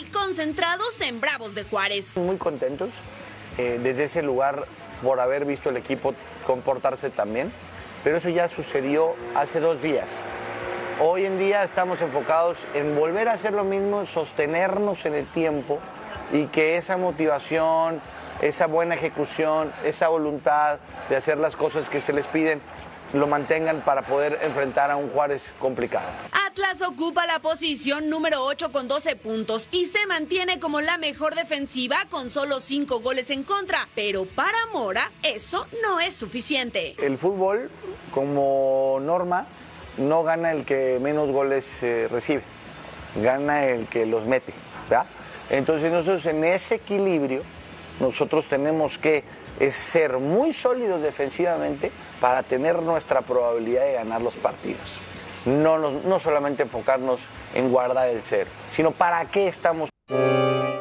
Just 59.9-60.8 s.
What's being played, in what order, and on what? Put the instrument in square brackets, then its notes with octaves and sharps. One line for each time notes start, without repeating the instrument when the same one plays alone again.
[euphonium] C3 [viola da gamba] C#4 G4 D5 [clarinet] G#4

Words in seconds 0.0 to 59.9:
concentrados en Bravos de Juárez. Muy contentos eh, desde ese lugar por haber visto el equipo comportarse también, pero eso ya sucedió hace dos días. Hoy en día estamos enfocados en volver a hacer lo mismo, sostenernos en el tiempo y que esa motivación, esa buena ejecución, esa voluntad de hacer las cosas que se les piden, lo mantengan para poder enfrentar a un Juárez complicado. Atlas ocupa la posición número 8 con 12 puntos y se mantiene como la mejor defensiva con solo 5 goles en contra, pero para Mora eso no es suficiente. El fútbol, como norma, no gana el que menos goles eh, recibe, gana el que los mete. ¿verdad? Entonces nosotros en ese equilibrio, nosotros tenemos que ser muy sólidos defensivamente para tener nuestra probabilidad de ganar los partidos. No, no, solamente enfocarnos en guardar el cero, sino para qué estamos